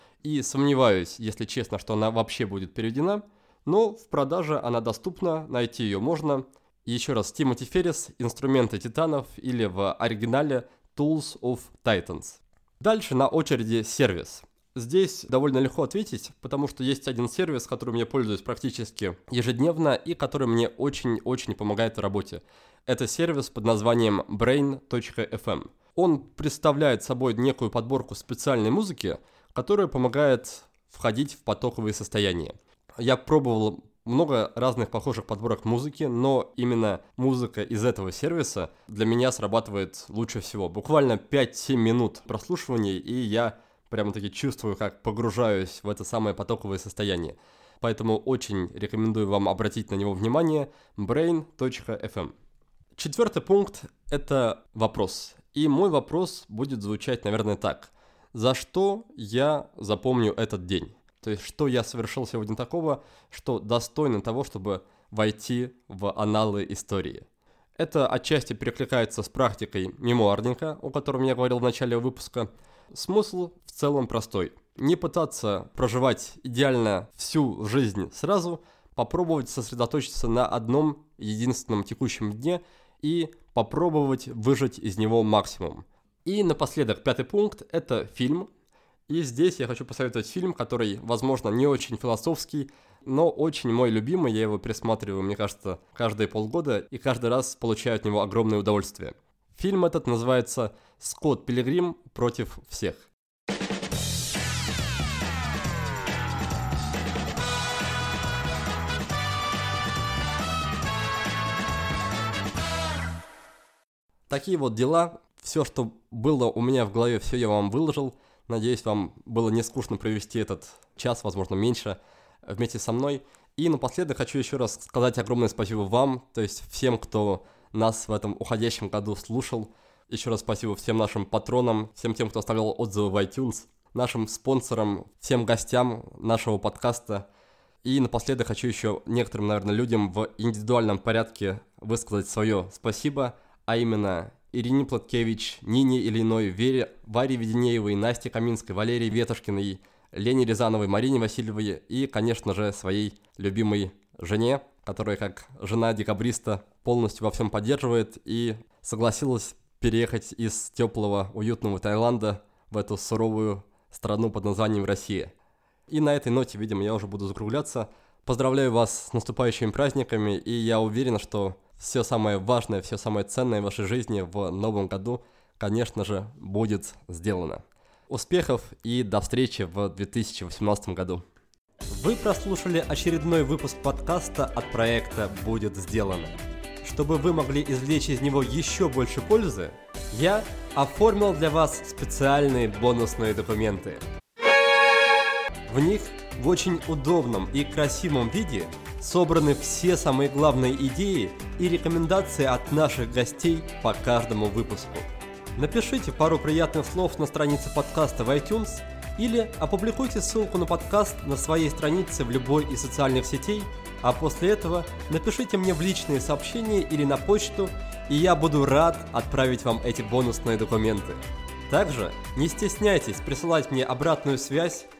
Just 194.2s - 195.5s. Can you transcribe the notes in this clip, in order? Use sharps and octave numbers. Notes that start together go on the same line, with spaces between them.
A#4 C#5 G#5